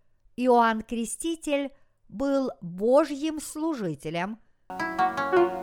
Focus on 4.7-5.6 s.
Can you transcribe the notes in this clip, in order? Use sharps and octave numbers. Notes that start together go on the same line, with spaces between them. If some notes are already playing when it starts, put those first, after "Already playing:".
Already playing: F#3 C#4
E4
A#3 F#4
C#4
F#4
F#3 F4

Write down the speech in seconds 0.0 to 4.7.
Иоанн Креститель был Божьим служителем,